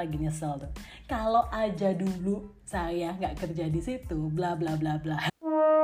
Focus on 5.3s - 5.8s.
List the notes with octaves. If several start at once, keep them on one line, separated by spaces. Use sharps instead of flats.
D#4